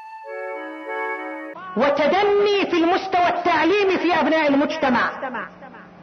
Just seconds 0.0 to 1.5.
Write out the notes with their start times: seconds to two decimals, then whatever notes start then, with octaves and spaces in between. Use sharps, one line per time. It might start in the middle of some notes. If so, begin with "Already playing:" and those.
Already playing: A5
0.23 F#4 A4 C#5
0.53 D#4 B5
0.84 F#4 A4 C#5
1.15 D#4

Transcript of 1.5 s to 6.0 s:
وتدني في المستوى التعليمي في أبناء المجتمع.